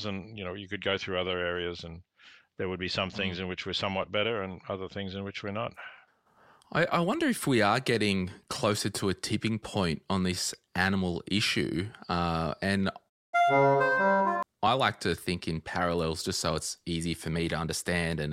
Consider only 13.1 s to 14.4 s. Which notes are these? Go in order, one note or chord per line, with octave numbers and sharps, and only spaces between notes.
F5
C#3
C5
G3
F4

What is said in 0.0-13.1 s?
And you know, you could go through other areas, and there would be some mm. things in which we're somewhat better, and other things in which we're not. I, I wonder if we are getting closer to a tipping point on this animal issue. Uh, and